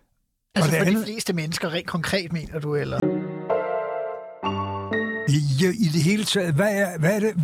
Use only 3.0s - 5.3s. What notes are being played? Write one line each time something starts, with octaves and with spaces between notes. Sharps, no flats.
D#3 F#3
A4 A#4 C5 D5 E5 F5
G2 A5 C#6 F7
A3 A#6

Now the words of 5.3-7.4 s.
I, I det hele taget, hvad er, hvad er det?